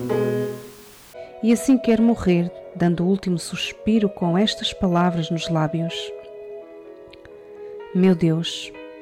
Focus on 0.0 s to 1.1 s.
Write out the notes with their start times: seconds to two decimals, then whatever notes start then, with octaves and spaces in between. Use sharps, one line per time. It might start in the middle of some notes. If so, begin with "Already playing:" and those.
Already playing: B2
0.10 G#3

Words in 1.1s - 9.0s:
e assim quero morrer, dando o último suspiro com estas palavras nos lábios: Meu Deus,